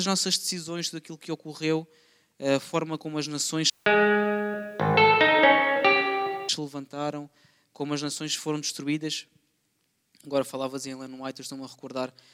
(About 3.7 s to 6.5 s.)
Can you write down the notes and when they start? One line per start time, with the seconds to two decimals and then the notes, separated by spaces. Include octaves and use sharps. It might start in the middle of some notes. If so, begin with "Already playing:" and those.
3.86 G#3
4.80 G#1
4.97 A4
5.21 D#4
5.43 C#4
5.85 G4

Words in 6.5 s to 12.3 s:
se levantaram, como as nações foram destruídas, Agora falavas em Ellen White, estou-me a recordar